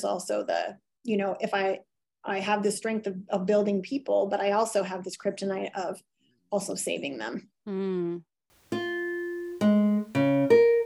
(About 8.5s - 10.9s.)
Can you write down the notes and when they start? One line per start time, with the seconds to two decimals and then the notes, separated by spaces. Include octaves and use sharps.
8.72 F4
9.61 G#3
10.15 C#3
10.50 A#4